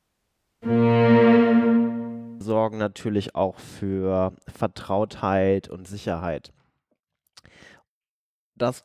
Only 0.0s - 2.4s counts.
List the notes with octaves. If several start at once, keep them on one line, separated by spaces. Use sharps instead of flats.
A#2 A#3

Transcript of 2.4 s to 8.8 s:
sorgen natürlich auch für Vertrautheit und Sicherheit das